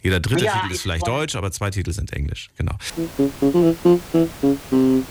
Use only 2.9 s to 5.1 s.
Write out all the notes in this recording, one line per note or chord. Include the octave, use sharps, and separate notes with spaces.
E3
C#3
C#3
F3
E3
F3
E3
C#3
C3